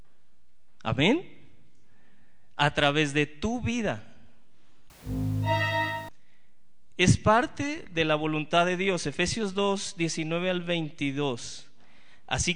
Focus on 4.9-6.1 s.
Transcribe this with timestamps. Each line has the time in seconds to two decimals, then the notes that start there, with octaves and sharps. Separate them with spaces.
5.06 G#1
5.46 D#4 E5 A#5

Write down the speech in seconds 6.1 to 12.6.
Es parte de la voluntad de Dios. Efesios 2, 19 al 22. Así